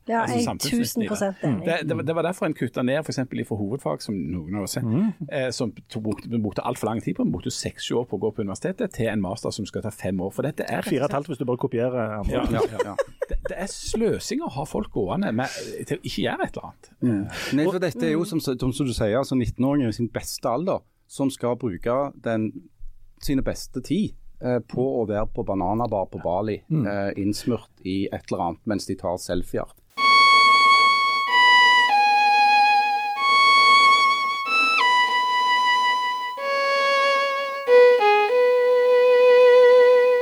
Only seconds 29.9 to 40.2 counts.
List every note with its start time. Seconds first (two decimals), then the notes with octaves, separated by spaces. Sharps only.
30.01 C#6
31.29 B5
31.92 G#5
33.20 C#6
34.48 E6
34.80 B5
35.13 B5
36.41 C#5
37.69 B4
38.01 G#4
38.32 B4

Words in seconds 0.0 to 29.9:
Ja, Altså jeg er det. 1000 enig. Det, det, var- det var derfor en kutta ned eksempel fra hovedfag, som noen av oss er, eh, som brukte, brukte altfor lang tid på. Vi brukte seks-sju år på å gå på universitetet, til en master som skal ta fem år. For dette er Fire og et halvt hvis du bare kopierer. Ja, ja, ja. ja. Det, det er sløsing å ha folk gående med, til å ikke gjøre et eller annet. Nei, for dette er jo som, som, som du sier, altså 19-åringer i sin beste alder, som skal bruke den, sine beste tid eh, på å være på bananabar på Bali, eh, innsmurt i et eller annet mens de tar selfier.